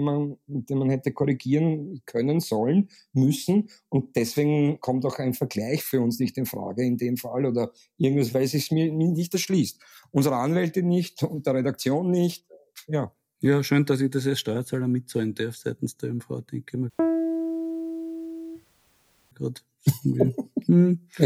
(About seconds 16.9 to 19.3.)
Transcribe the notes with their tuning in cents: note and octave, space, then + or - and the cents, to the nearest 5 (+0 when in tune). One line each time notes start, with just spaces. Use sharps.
E4 -10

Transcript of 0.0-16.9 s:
man, den man hätte korrigieren können, sollen, müssen. Und deswegen kommt auch ein Vergleich für uns nicht in Frage in dem Fall oder irgendwas, weil es mir nicht erschließt. Unsere Anwälte nicht und der Redaktion nicht. Ja. Ja, schön, dass ich das als Steuerzahler mitzahlen darf seitens der MV, denke ich mir